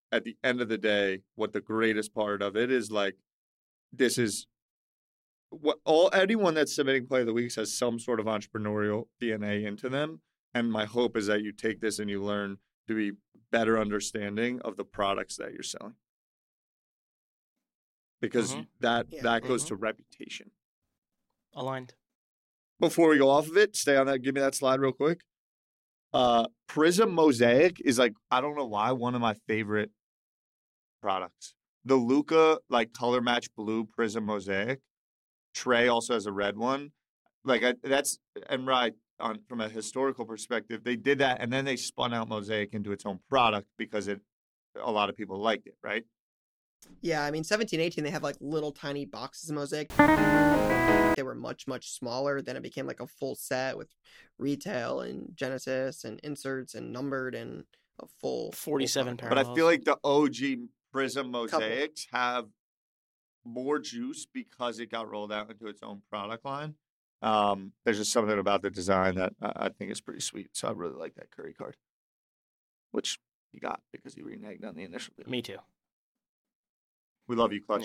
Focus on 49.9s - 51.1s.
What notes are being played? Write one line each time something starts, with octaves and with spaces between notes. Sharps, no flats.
D#2 D4
D#4
D#3 G#3 D4
D#3
G#3 C4 D#4
B2 E4
G#3 B3 D#4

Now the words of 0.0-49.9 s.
at the end of the day what the greatest part of it is like this is what all anyone that's submitting play of the weeks has some sort of entrepreneurial dna into them and my hope is that you take this and you learn to be better understanding of the products that you're selling because Mhm. that Yeah. that goes Mhm. to reputation Aligned. before we go off of it, stay on that. Give me that slide real quick. Uh, Prism Mosaic is like I don't know why one of my favorite products. The Luka like color match blue Prism Mosaic. Trae also has a red one. Like I, that's and right. on from a historical perspective, they did that and then they spun out Mosaic into its own product because it a lot of people liked it, right? Yeah, I mean, 17, 18, they have like little tiny boxes of Mosaic.